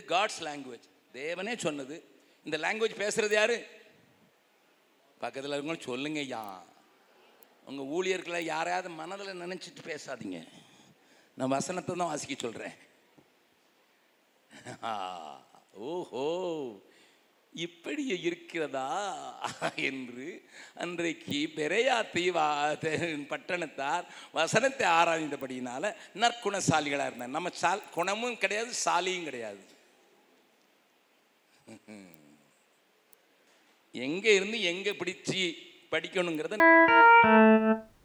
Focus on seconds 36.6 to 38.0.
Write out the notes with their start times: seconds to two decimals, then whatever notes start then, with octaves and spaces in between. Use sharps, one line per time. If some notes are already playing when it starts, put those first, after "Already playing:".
Already playing: E4
36.88 A#4
37.24 A3